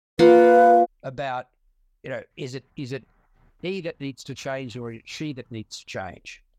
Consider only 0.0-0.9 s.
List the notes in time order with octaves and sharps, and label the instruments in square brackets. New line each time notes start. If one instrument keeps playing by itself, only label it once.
[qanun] A#3 F4 F#5 [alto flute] B4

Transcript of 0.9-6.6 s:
about you know is it is it he that needs to change or she that needs to change?